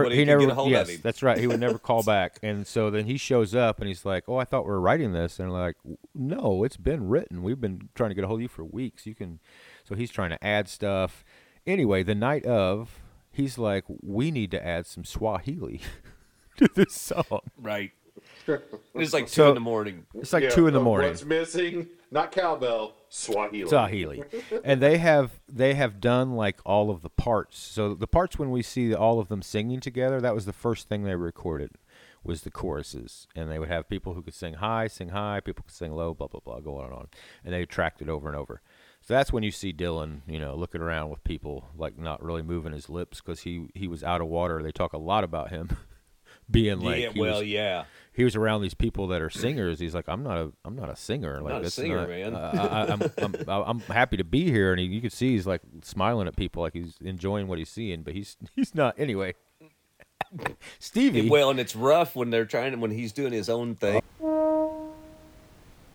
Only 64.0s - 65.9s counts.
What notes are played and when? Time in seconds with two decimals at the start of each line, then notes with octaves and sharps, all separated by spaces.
64.22 D#4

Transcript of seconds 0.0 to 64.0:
nobody He never. get a hold yes, of him. that's right. He would never call back, and so then he shows up and he's like, "Oh, I thought we were writing this," and like, "No, it's been written. We've been trying to get a hold of you for weeks. You can." So he's trying to add stuff. Anyway, the night of, he's like, "We need to add some Swahili to this song." Right. It's like two So- in the morning. It's like Yeah, two in the morning. What's missing? Not cowbell, Swahili. Swahili, and they have they have done like all of the parts. So the parts when we see all of them singing together, that was the first thing they recorded was the choruses, and they would have people who could sing high, sing high, people could sing low, blah blah blah, go on and on, and they tracked it over and over. So that's when you see Dylan, you know, looking around with people like not really moving his lips because he he was out of water. They talk a lot about him being like yeah, well, was, yeah. he was around these people that are singers. He's like, I'm not a, I'm not a singer. Like not a singer, not- man. uh, I, I, I'm, I'm, I'm happy to be here, and he, you can see he's like smiling at people, like he's enjoying what he's seeing, but he's, he's not. Anyway, Stevie. Well, and it's rough when they're trying to when he's doing his own thing.